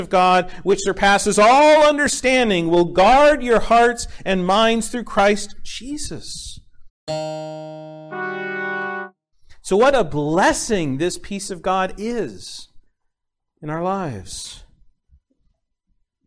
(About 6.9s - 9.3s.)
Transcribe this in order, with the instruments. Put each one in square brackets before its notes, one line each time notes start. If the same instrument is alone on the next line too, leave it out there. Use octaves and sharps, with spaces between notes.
[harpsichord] D#3
[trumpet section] G3 F#4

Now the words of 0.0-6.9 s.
of God, which surpasses all understanding, will guard your hearts and minds through Christ Jesus.